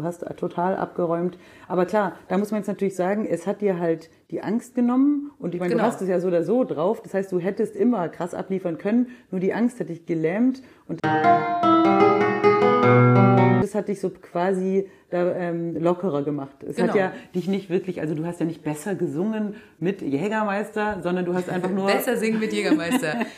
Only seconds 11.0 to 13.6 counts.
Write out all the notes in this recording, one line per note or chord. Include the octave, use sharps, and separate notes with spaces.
D#3
F4
E4
G3
G#4
F#4
G#4
B3
B2
G3
F#3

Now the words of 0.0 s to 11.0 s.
Du hast total abgeräumt. Aber klar, da muss man jetzt natürlich sagen, es hat dir halt die Angst genommen und ich meine, Genau. du hast es ja so oder so drauf. Das heißt, du hättest immer krass abliefern können, nur die Angst hat dich gelähmt und